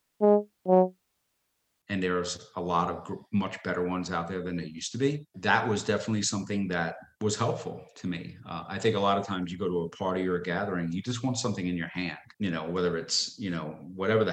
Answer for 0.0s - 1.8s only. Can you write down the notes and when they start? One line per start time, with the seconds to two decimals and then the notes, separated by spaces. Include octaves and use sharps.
0.22 G#3
0.68 F#3